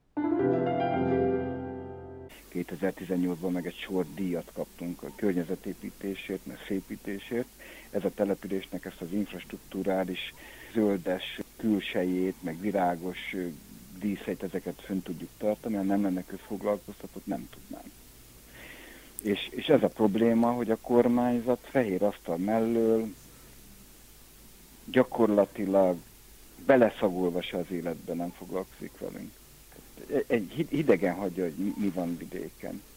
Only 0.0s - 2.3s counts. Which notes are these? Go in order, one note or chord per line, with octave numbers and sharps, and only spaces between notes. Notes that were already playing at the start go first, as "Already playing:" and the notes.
D4
E4
F4
C3 F3 B3 G4
E5
F5
G5
F2 C3 G3 B3 F5
G4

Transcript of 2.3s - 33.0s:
2018-ban meg egy sor díjat kaptunk a környezetépítésért, meg szépítésért. Ez a településnek ezt az infrastruktúrális zöldes külsejét, meg virágos díszeit, ezeket fönn tudjuk tartani, ha nem lenne közfoglalkoztatott, nem tudnánk. És, és ez a probléma, hogy a kormányzat fehér asztal mellől gyakorlatilag beleszagolva se az életben nem foglalkozik velünk egy hidegen hagyja, hogy mi van vidéken.